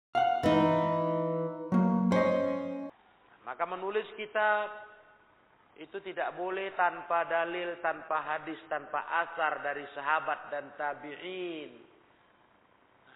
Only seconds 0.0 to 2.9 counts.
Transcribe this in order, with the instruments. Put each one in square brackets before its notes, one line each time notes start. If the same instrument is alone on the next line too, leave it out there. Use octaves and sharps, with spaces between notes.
[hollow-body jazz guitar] F5 F#5
[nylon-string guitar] E3 D#4
[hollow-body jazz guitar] F#3 A#3
[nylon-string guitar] C#4 [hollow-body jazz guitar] C5 D#5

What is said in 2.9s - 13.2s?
Maka menulis kitab itu tidak boleh tanpa dalil, tanpa hadis, tanpa asar dari sahabat dan tabi'in.